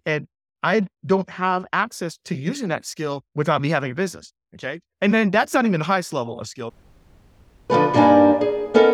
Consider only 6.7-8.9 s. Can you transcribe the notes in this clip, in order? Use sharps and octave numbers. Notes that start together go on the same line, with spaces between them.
D3 F3 A3 B4
G2 G3 A#3 D4 D#4 G#5
G#4
B3 C#4 D#4 A4 A#4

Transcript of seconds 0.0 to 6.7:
And I don't have access to using that skill without me having a business. Okay. And then that's not even the highest level of skill.